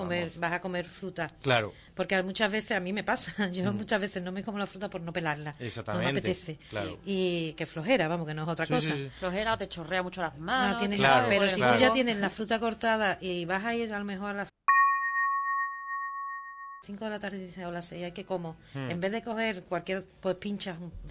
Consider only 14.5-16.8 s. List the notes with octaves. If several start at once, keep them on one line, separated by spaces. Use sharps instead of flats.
C#6 A#6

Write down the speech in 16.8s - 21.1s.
5 de la tarde y dices, o las 6, hay que como. En vez de coger cualquier, pues pinchas fruta Hmm.